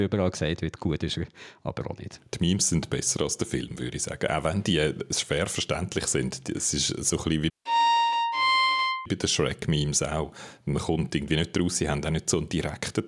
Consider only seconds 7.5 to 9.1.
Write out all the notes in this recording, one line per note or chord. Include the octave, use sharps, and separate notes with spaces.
A#5
C6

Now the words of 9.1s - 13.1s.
bei den Shrek-Memes auch. Man kommt irgendwie nicht raus, haben auch nicht so einen direkten